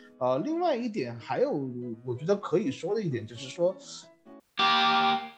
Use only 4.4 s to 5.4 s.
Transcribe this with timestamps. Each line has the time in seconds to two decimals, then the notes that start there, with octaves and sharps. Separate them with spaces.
4.59 A#3 G4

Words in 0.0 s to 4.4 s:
呃，另外一点还有，我觉得可以说的一点就是说，